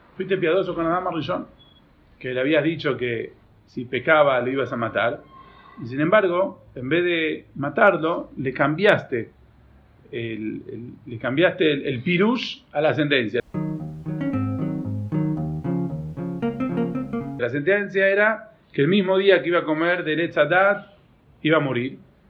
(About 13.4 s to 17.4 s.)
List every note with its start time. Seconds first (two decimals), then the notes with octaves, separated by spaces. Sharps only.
13.54 D#3 F#3
13.80 D#2
14.06 D#3 F#3
14.21 C#4
14.33 G#2 C4
14.59 D#3 F#3
14.85 G#2
15.12 D#3 F#3
15.37 D#2
15.64 C#3 F3
15.90 D#2
16.17 C#3 F3
16.42 C#2 A#3
16.60 C4
16.69 C#3 F3
16.77 A#3
16.95 C#2 C4
17.13 A#3
17.21 C#3